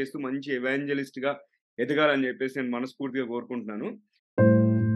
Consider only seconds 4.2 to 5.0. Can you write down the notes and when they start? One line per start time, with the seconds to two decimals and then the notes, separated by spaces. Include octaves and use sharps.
4.38 A2 G3 C5
4.80 A2